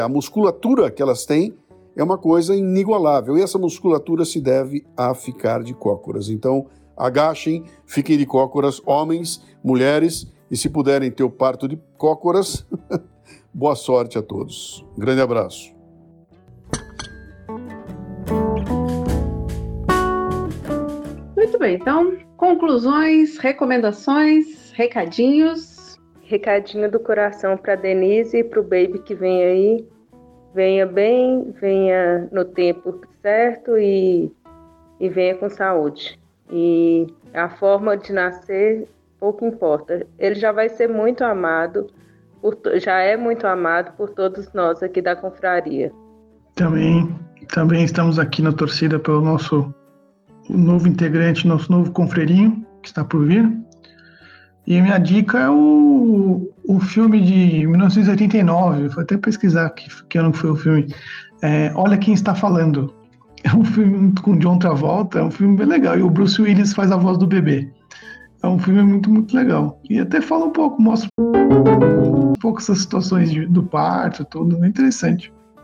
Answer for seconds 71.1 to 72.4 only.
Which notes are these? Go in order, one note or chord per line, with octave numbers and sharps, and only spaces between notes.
A#3
C#4 G4
C3 G#4
G#3 A4
D#3 B4
C3
C#4